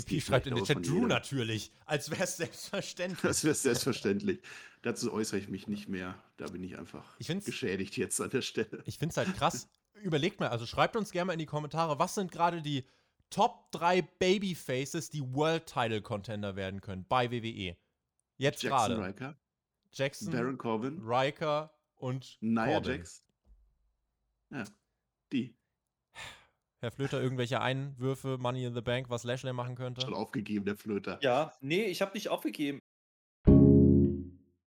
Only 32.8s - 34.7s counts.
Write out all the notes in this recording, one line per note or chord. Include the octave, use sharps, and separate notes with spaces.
F2 C#3 G#3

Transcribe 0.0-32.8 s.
AP schreibt in den Chat Drew natürlich, als wäre es selbstverständlich. Das wäre selbstverständlich. Dazu äußere ich mich nicht mehr. Da bin ich einfach Ich geschädigt jetzt an der Stelle. Ich finde es halt krass. Überlegt mal, also schreibt uns gerne mal in die Kommentare, was sind gerade die Top 3 Babyfaces, die World Title Contender werden können bei WWE? Jetzt Jackson gerade. Riker, Jackson, Baron Corbin, Riker und Nia Corbin. Jax. Ja, die. Herr Flöter, irgendwelche Einwürfe, Money in the Bank, was Lashley machen könnte? Schon aufgegeben, der Flöter. Ja, nee, ich habe nicht aufgegeben.